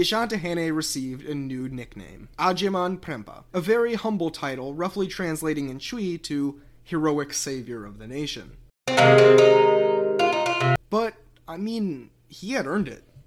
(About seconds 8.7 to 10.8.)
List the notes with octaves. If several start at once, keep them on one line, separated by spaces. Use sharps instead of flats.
C4
C3 D#3 G#3 A#3
C4
D#4
F4
D#4
F4
C3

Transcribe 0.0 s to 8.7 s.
Ashantahene received a new nickname, Agyeman Prempeh, a very humble title roughly translating in Twi to heroic savior of the nation.